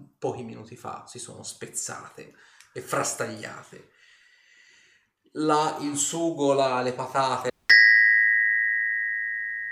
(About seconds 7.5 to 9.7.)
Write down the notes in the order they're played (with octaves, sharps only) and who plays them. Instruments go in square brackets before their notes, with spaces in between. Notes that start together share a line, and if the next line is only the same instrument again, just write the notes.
[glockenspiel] G#6 A#6 B6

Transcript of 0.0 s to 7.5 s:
pochi minuti fa, si sono spezzate e frastagliate. La- il sugo, la- le patate,